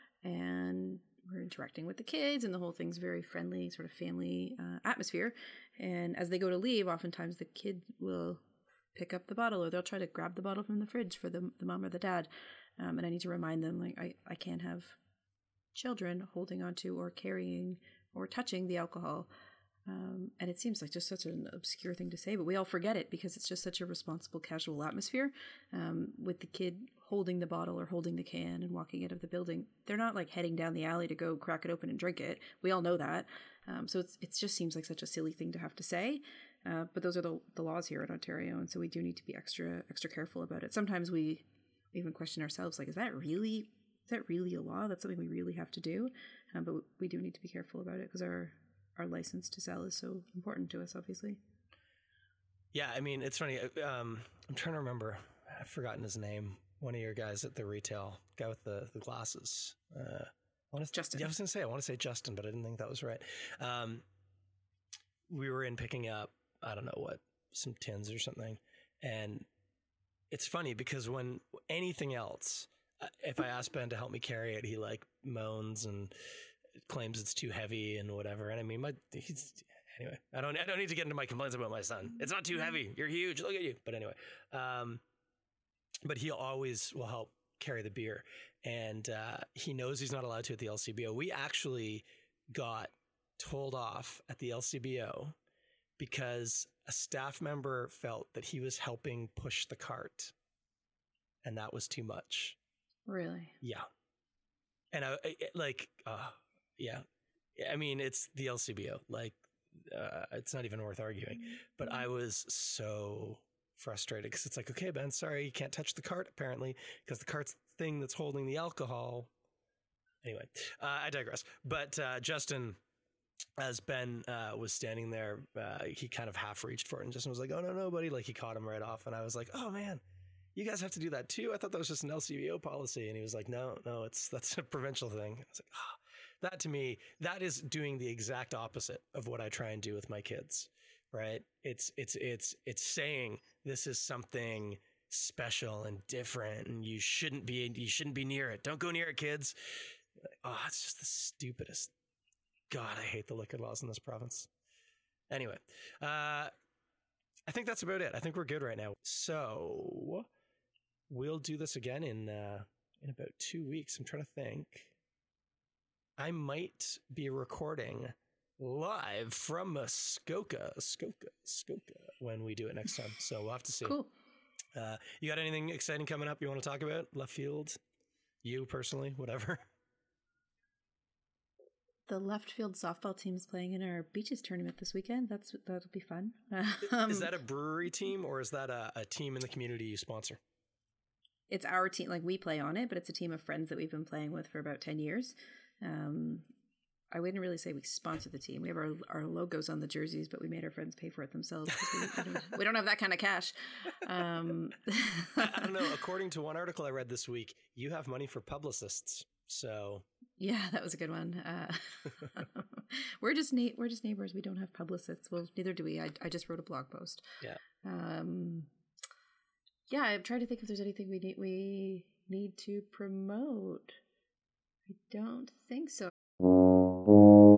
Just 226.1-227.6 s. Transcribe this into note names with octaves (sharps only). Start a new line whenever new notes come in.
F#2
G#2